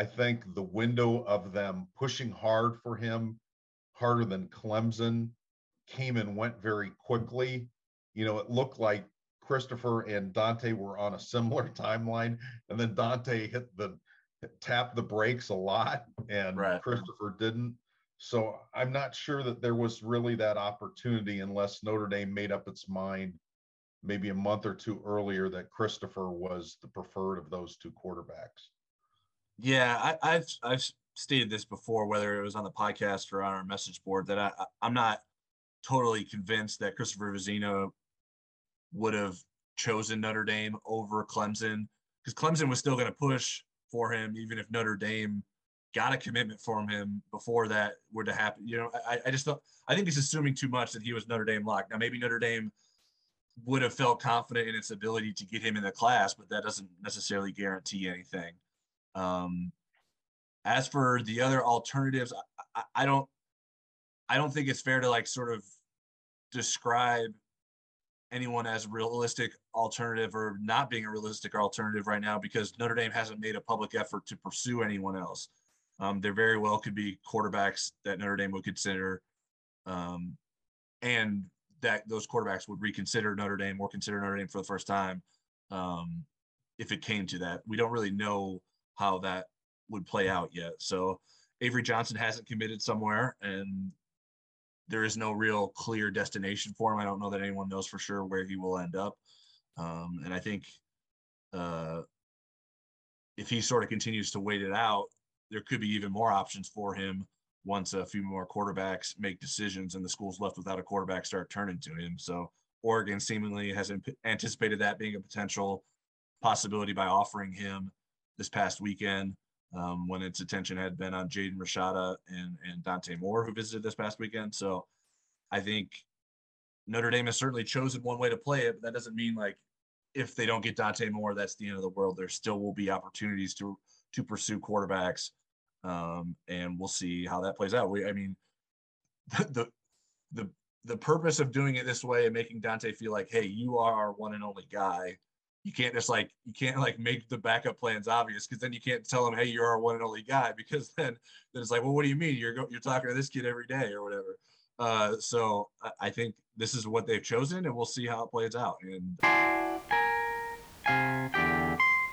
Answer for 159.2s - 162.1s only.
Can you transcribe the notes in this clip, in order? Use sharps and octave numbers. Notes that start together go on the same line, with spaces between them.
E4 F#4 D5 G#5 A5 C6
A#4 G#5
C3 F5 G#5
E2 D3 G4 G5
C6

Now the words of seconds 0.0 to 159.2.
think the window of them pushing hard for him, harder than Clemson, came and went very quickly. You know, it looked like Christopher and Dante were on a similar timeline, and then Dante hit the tap the brakes a lot, and right. Christopher didn't. So I'm not sure that there was really that opportunity unless Notre Dame made up its mind maybe a month or two earlier that Christopher was the preferred of those two quarterbacks. Yeah, I, have I've stated this before, whether it was on the podcast or on our message board, that I I'm not totally convinced that Christopher Vizzina would have chosen Notre Dame over Clemson because Clemson was still going to push for him, even if Notre Dame got a commitment from him before that were to happen. You know, I, I just don't, I think he's assuming too much that he was Notre Dame locked. Now, maybe Notre Dame would have felt confident in its ability to get him in the class, but that doesn't necessarily guarantee anything. Um, as for the other alternatives, I, I don't, I don't think it's fair to like sort of describe anyone as realistic alternative or not being a realistic alternative right now because Notre Dame hasn't made a public effort to pursue anyone else. Um, there very well could be quarterbacks that Notre Dame would consider, um, and that those quarterbacks would reconsider Notre Dame or consider Notre Dame for the first time um, if it came to that. We don't really know how that would play out yet. So Avery Johnson hasn't committed somewhere, and there is no real clear destination for him. I don't know that anyone knows for sure where he will end up. Um, and I think uh, if he sort of continues to wait it out, there could be even more options for him once a few more quarterbacks make decisions and the schools left without a quarterback start turning to him. So Oregon seemingly has anticipated that being a potential possibility by offering him this past weekend um, when its attention had been on Jaden Rashada and, and Dante Moore, who visited this past weekend. So I think Notre Dame has certainly chosen one way to play it, but that doesn't mean like if they don't get Dante Moore, that's the end of the world. There still will be opportunities to to pursue quarterbacks, um, and we'll see how that plays out. We, I mean, the, the the the purpose of doing it this way and making Dante feel like, hey, you are our one and only guy you can't just like you can't like make the backup plans obvious because then you can't tell them hey you're our one and only guy because then then it's like well what do you mean? You're you're talking to this kid every day or whatever. Uh, so I, I think this is what they've chosen and we'll see how it plays out. And